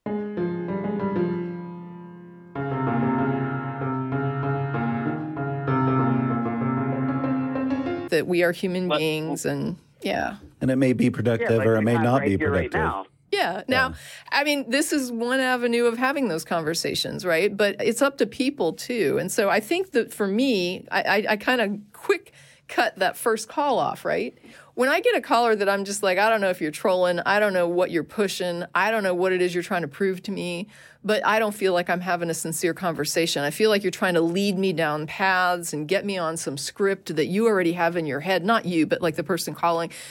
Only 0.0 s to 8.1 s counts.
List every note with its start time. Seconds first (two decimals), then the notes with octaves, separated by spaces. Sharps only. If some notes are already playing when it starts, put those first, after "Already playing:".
0.06 G#3
0.37 F3
0.68 G3
0.84 G#3
0.99 G3
1.16 F3
2.55 C#3
2.71 C3
2.87 A#2
3.02 C3
3.18 C#3
3.81 C3
4.12 C#3
4.43 C#3
4.74 A#2
5.05 D#3
5.36 C#3
5.67 C3
5.87 C3
5.99 A#2
6.30 A#2
6.45 A#2
6.61 C3
6.77 C#3
6.92 C4
7.08 C#4
7.24 C4
7.55 C4
7.70 C#4
7.86 F4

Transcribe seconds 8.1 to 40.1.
That we are human But- beings and yeah. And it may be productive Yeah, like or it may not right be here, right productive. now. Yeah. Now, I mean, this is one avenue of having those conversations, right? But it's up to people too. And so I think that for me, I, I, I kind of quick cut that first call off, right? When I get a caller that I'm just like, I don't know if you're trolling, I don't know what you're pushing, I don't know what it is you're trying to prove to me, but I don't feel like I'm having a sincere conversation. I feel like you're trying to lead me down paths and get me on some script that you already have in your head, not you, but like the person calling,